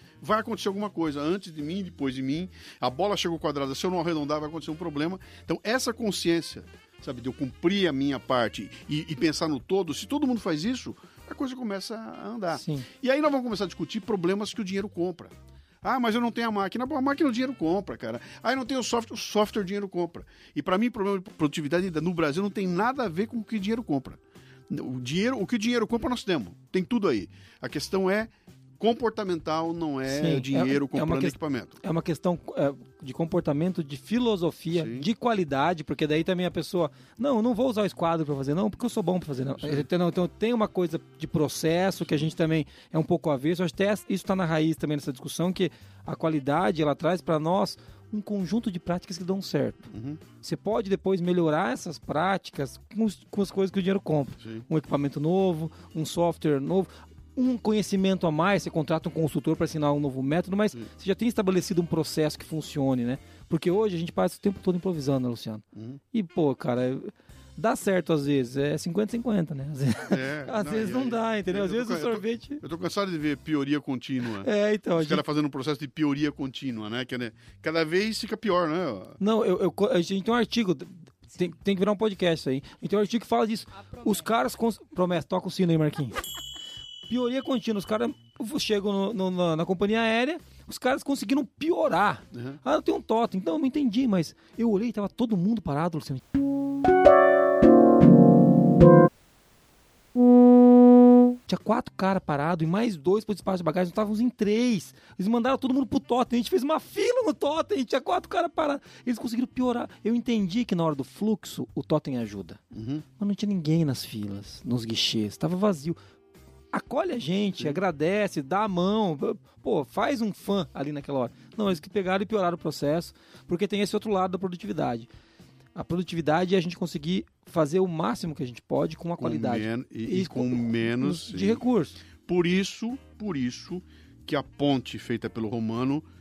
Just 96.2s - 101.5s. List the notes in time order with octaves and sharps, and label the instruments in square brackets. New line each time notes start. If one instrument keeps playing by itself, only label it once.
[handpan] C#4
F#4 F#5
C#5 D5 E5
A#3 C#4 D#4 F4 C5
D3 F3 F#3 A#3 B3 C#4
D#3 F3 A3 F4 B4 C5
[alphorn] B3